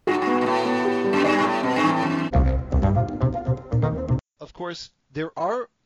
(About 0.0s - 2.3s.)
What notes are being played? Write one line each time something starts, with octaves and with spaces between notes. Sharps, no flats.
G2 F#4
A2
G2 B3
B2
A2 B3
B3
G4
G3
F#2
G2 D5
B2
A2 G3
B2 C4
G2
E3
A2
F#2 E3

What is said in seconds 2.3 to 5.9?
Of course, there are